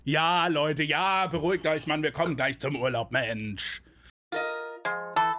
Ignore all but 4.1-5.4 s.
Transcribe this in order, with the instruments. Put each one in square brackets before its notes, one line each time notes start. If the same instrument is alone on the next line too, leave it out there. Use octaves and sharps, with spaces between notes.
[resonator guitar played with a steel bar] F4 A#4 D#5
[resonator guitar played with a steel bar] F3 [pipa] G#3
[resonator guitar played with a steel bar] E3 [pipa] A4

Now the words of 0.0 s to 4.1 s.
Ja, Leute, ja, beruhigt euch, Mann, wir kommen gleich zum Urlaub, Mensch.